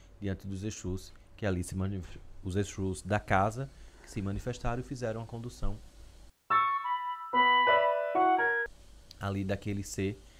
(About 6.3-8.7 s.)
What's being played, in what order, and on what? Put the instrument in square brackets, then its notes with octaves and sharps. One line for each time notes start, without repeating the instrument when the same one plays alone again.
[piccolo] C#6 [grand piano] E6 A6
[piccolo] B5
[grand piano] B3 [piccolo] B5
[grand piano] B4 D5 E5
[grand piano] E4 F#4 C#6 [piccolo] F#5
[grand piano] A#4 [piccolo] G#6